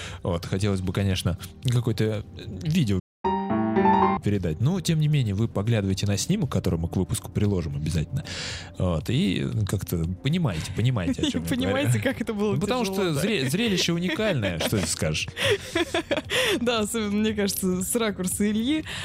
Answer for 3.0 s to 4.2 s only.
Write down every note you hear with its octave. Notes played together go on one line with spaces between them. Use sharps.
G3 A#5
A2
G3
A5
A#5
G3 C6